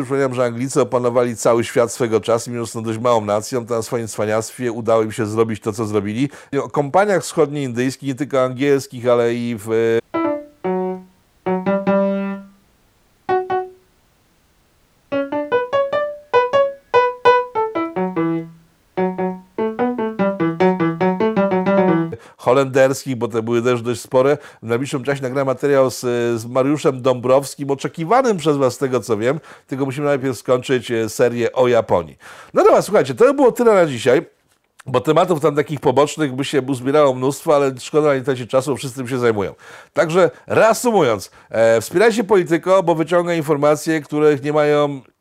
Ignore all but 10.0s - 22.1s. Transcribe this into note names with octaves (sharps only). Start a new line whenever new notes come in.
E4
D4
F#3
F#3
G3
G3
F#4
F#4
C#4
D4
B4
C#5
D5
B4
C#5
B4
B4
A4
E4
F#3
E3
F#3
F#3
A3
B3
A3
G3
E3
F#3
E3
F#3
A3
G3
F#3
G3
F#3
E3